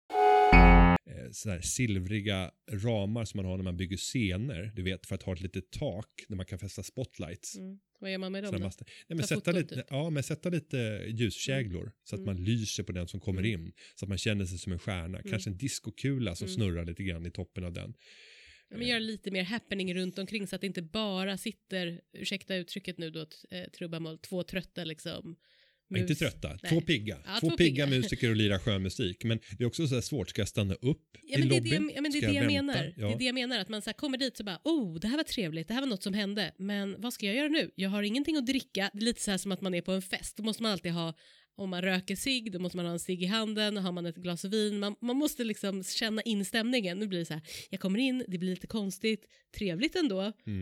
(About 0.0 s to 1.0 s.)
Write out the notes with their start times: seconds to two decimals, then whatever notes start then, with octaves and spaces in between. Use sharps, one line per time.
0.14 G#4 F#5
0.52 G1 F2 C#7 D#7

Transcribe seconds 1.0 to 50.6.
sån här silvriga ramar som man har när man bygger scener, du vet, för att ha ett litet tak där man kan fästa spotlights. Mm. Vad gör man med dem då? Nej, men Ta sätta, lite, typ. ja, men sätta lite ljuskäglor så att Mm. man lyser på den som kommer Mm. in. Så att man känner sig som en stjärna. Kanske en diskokula som Mm. snurrar lite grann i toppen av den. Men göra lite mer happening runt omkring så att det inte bara sitter, ursäkta uttrycket nu då, eh, trubbamål, två trötta liksom. Men Inte mus- trötta, Nej. två pigga. Ja, två, två pigga, pigga. musiker och lira skön musik. Men det är också så här svårt, ska jag stanna upp Ja, i men det det, lobbyn? jag- ja, men det, är det jag vänta? menar. Ja. Det är det jag menar, att man så kommer dit så bara, oh, det här var trevligt, det här var något som hände, men vad ska jag göra nu? Jag har ingenting att dricka, det är lite så här som att man är på en fest, då måste man alltid ha, om man röker cigg, då måste man ha en cigg i handen, har man ett glas vin, man, man måste liksom känna in stämningen. Nu blir det så här, jag kommer in, det blir lite konstigt, trevligt ändå, Mm.